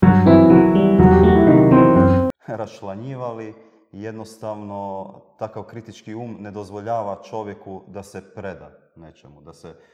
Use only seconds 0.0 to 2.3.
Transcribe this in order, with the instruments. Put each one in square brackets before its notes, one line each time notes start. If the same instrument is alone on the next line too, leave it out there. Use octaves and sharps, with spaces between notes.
[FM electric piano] G2 [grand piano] F#3 F#4
[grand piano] E3 E4 [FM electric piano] C4
[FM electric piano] E3 [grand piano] F#3 F#4
[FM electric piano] G3
[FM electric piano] E2 [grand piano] F#3 F#4
[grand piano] G4
[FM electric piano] A3 [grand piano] F#4
[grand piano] E4
[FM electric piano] C3 [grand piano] D#3 D#4
[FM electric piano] E3 [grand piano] C4
[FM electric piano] F#2 [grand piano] C4